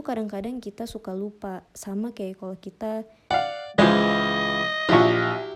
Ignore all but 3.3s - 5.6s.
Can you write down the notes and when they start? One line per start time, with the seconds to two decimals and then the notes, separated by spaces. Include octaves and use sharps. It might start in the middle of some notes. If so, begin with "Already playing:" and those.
3.31 D5 F5 F#5
3.78 C#2 E3 F3 G#3 D#5 F5
4.89 A#1 F#3 E4 F4 G4 C#6